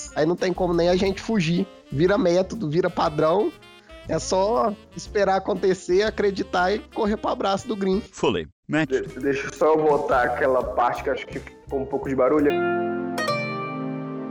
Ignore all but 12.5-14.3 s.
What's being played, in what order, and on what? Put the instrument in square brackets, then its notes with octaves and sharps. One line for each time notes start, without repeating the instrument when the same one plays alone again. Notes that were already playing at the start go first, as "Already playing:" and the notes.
Already playing: [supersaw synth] A2 F3 A3 C4 [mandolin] F4
[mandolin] D#5
[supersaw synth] C3 D#3 A3 C4 G4 [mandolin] D5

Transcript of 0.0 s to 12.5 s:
Aí não tem como nem a gente fugir. Vira método, vira padrão. É só esperar acontecer, acreditar e correr pro abraço do Green. Fully matched. De- Deixa só eu botar aquela parte que acho que ficou um pouco de barulho,